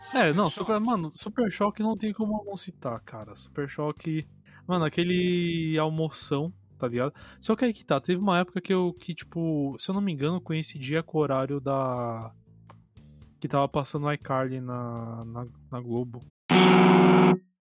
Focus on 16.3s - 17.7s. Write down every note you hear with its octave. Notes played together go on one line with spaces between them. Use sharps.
E2 F#3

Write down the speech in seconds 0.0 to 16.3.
É, não, super, mano, Super Choque não tem como não citar, cara. Super Choque. Mano, aquele almoção, tá ligado? Só que aí que tá, teve uma época que eu, que, tipo, se eu não me engano, coincidia com o horário da. Que tava passando o iCarly na, na, na Globo.